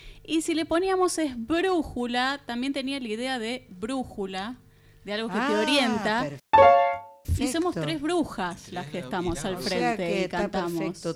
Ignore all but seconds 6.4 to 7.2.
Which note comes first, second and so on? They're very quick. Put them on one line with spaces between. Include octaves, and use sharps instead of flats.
A5 C#5 F5